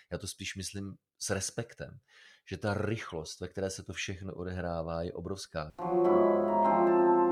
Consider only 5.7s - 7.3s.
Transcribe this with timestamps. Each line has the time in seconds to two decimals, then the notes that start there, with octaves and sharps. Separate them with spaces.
5.78 F3 F#3
6.04 G#2 E4 B5 C#6
6.48 A#5
6.63 F3 C4 A5 C6
6.87 A5